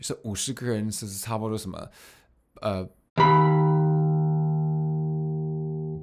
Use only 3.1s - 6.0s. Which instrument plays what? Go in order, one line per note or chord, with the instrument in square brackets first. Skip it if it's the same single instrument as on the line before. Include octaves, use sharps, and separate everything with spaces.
[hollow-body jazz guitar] D#2 B5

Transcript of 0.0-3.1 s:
是五十个人，是差不多什么？呃。